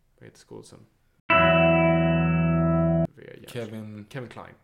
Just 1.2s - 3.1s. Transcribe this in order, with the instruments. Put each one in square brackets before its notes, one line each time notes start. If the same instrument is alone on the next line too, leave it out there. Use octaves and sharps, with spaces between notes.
[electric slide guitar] E2 F#3 E4